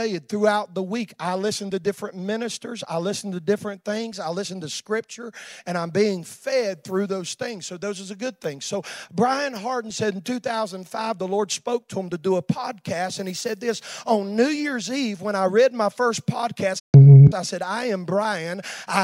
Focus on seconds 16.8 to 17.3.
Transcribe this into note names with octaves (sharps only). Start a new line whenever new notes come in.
C#3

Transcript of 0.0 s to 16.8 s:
tell you, throughout the week, I listen to different ministers, I listen to different things, I listen to scripture, and I'm I'm being fed through those things. So those is a good thing. So Brian Hardin said in 2005, the Lord spoke to him to do a podcast, and he said this on New Year's Eve when I read my first podcast.